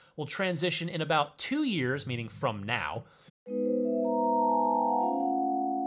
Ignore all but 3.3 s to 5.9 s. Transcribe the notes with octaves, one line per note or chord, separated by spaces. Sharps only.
G#3 B3 D#4 B4
C5
E5
A#5
A#5
A5
G#5
A5
G5
F5
F#5
A3 C#4 F4 F5
F#5